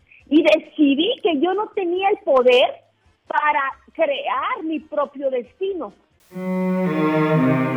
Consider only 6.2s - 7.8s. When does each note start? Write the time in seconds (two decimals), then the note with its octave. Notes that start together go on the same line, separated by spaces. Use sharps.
6.34 F#3
6.85 D#3
7.36 C3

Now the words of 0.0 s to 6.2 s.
y decidí que yo no tenía el poder para crear mi propio destino?